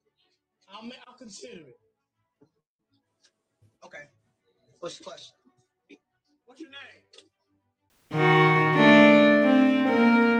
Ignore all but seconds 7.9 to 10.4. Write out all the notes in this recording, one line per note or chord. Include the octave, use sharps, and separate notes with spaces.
D#3 F#4
A3 D4
C4
A#3 A#4